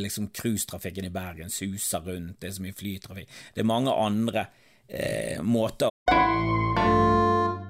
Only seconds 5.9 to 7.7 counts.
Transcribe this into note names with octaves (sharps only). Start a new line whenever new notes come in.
A1 E4 F#5 C6 C#6
G2 A3 F4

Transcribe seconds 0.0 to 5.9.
er liksom cruisetrafikken i Bergen suser rundt, det er så mye flytrafikk. Det er mange andre eh, måter